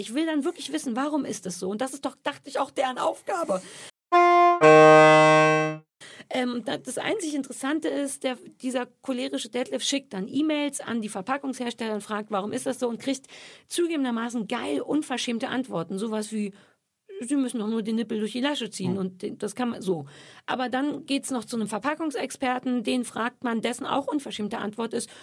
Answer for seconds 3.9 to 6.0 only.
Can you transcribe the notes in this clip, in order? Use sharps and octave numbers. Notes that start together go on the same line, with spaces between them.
F4
D#3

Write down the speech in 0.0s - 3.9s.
Ich will dann wirklich wissen, warum ist das so? Und das ist doch, dachte ich, auch deren Aufgabe.